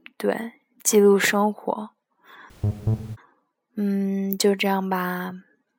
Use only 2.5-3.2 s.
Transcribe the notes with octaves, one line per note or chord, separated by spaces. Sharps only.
G#2
A2